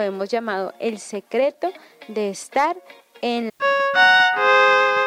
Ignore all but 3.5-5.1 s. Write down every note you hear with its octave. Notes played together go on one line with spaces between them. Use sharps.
C#5
F#5 A#5
G#4 C5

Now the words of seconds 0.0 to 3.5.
hemos llamado el secreto de estar en